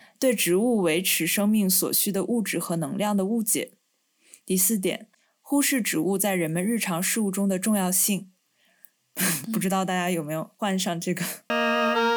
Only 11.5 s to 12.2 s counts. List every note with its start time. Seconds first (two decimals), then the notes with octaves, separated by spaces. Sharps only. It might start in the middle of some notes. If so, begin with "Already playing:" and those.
Already playing: A#3 D#5
11.95 A#4